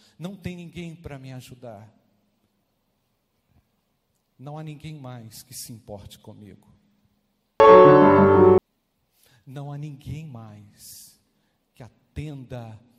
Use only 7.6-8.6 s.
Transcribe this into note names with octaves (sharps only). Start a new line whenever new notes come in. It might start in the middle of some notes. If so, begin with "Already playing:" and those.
Already playing: A4 C#5
F#3
D3
G2
G2
F#3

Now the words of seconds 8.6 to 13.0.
não há ninguém mais que atenda